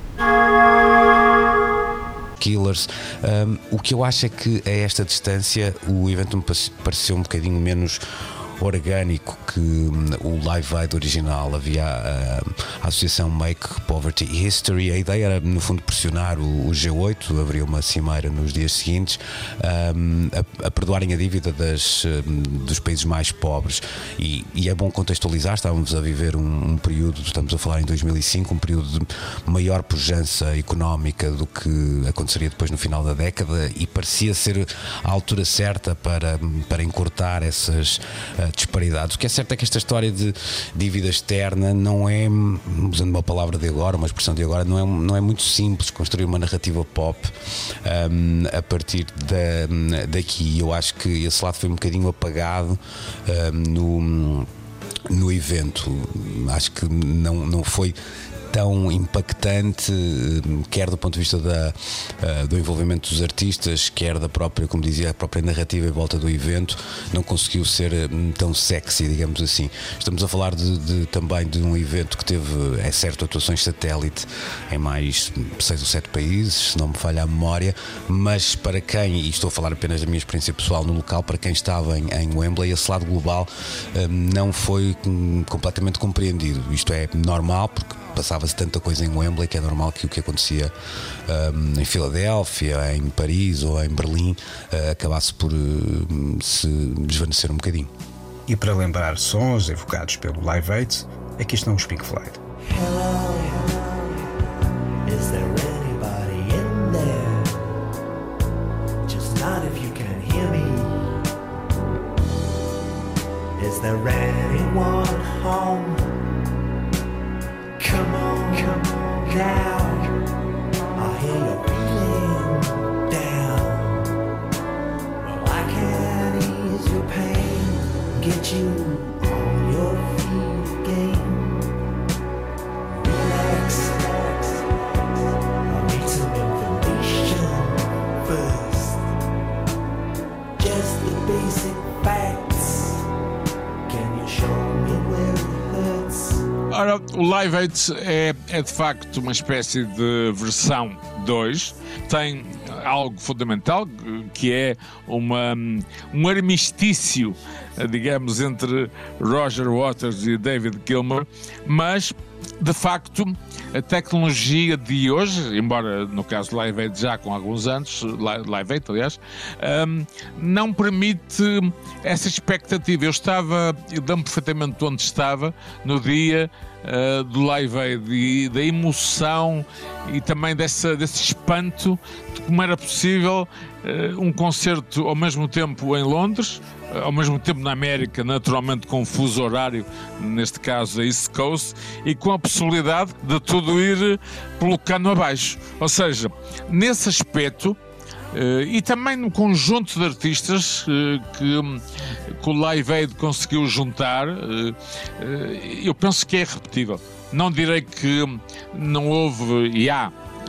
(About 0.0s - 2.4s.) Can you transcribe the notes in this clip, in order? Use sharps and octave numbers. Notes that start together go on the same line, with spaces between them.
A#3 G#4 F5 C#6 G#6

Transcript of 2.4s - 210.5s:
Killers. Ah, o que eu acho é que a esta distância o evento me pareceu um bocadinho menos orgânico que hum, o Live Aid original havia a, a, associação Make Poverty History. A ideia era, no fundo, pressionar o, o G8, abriu uma cimeira nos dias seguintes, um, a, a, perdoarem a dívida das, um, dos países mais pobres. E, e, é bom contextualizar, estávamos a viver um, um, período, estamos a falar em 2005, um período de maior pujança económica do que aconteceria depois no final da década e parecia ser a altura certa para, para encurtar essas disparidades. O que é certo é que esta história de dívida externa não é, usando uma palavra de agora, uma expressão de agora, não é, não é muito simples construir uma narrativa pop um, a partir da, daqui. Eu acho que esse lado foi um bocadinho apagado um, no no evento. Acho que não, não foi tão impactante, hum, quer do ponto de vista da, uh, do envolvimento dos artistas, quer da própria, como dizia, a própria narrativa em volta do evento, não conseguiu ser hum, tão sexy, digamos assim. Estamos a falar de, de, também de um evento que teve, é certo, atuações satélite em mais seis ou sete países, se não me falha a memória, mas para quem, e estou a falar apenas da minha experiência pessoal no local, para quem estava em, em Wembley, esse lado global um, não foi completamente compreendido. Isto é normal, porque passava-se tanta coisa em Wembley que é normal que o que acontecia um, em Filadélfia, em Paris ou em Berlim uh, acabasse por uh, se desvanecer um bocadinho. E para lembrar sons evocados pelo Live Aid, aqui estão os Pink Floyd. Hello, is there anybody in there? Just not if you can hear me. Is there anyone home? On Live Aid é, é de facto uma espécie de versão 2. Tem algo fundamental que é uma, um armistício, digamos, entre Roger Waters e David Gilmour, mas de facto a tecnologia de hoje, embora no caso Live Aid já com alguns anos, Live Aid aliás, um, não permite essa expectativa. Eu estava, eu dou-me perfeitamente onde estava no dia uh, do Live Aid e da emoção e também dessa, desse espanto de como era possível uh, um concerto ao mesmo tempo em Londres, ao mesmo tempo na América, naturalmente com um fuso horário, neste caso a East Coast, e com a possibilidade de tudo ir pelo cano abaixo. Ou seja, nesse aspecto, e também no conjunto de artistas uh, que, que, o Live Aid conseguiu juntar, uh, eu penso que é repetível. Não direi que não houve, e há